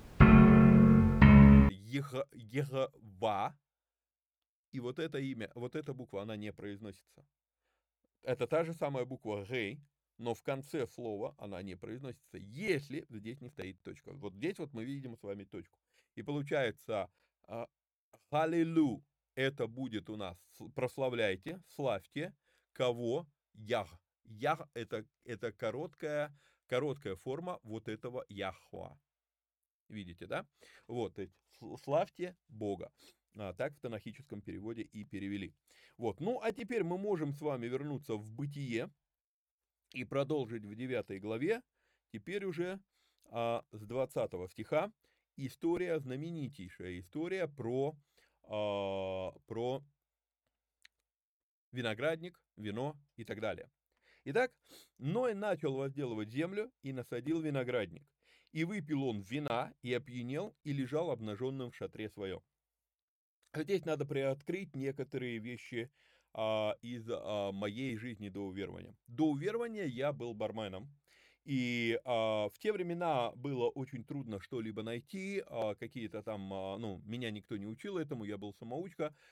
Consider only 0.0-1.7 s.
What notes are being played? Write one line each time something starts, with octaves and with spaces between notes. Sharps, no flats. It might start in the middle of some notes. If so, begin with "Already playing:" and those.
F#1 A3
C#2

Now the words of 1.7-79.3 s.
Ех, Егва, и вот это имя, вот эта буква, она не произносится. Это та же самая буква Гей, но в конце слова она не произносится, если здесь не стоит точка. Вот здесь вот мы видим с вами точку. И получается э, Халилу, это будет у нас прославляйте, славьте, кого? Ях. Ях это, это короткая короткая форма вот этого Яхва. Видите, да? Вот, славьте Бога. А, так в танахическом переводе и перевели. Вот, ну а теперь мы можем с вами вернуться в бытие и продолжить в 9 главе, теперь уже а, с 20 стиха, история, знаменитейшая история про, а, про виноградник, вино и так далее. Итак, Ной начал возделывать землю и насадил виноградник. И выпил он вина, и опьянел, и лежал обнаженным в шатре своем. Здесь надо приоткрыть некоторые вещи а, из а, моей жизни до уверования. До уверования я был барменом. И а, в те времена было очень трудно что-либо найти, а, какие-то там, а, ну, меня никто не учил этому, я был самоучка,